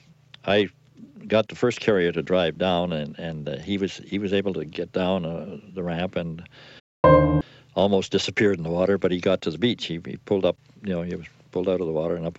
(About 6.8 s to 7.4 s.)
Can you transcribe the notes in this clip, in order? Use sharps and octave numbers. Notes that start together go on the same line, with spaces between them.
D#2 D3 C5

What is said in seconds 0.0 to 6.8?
I got the first carrier to drive down, and and uh, he was he was able to get down uh, the ramp and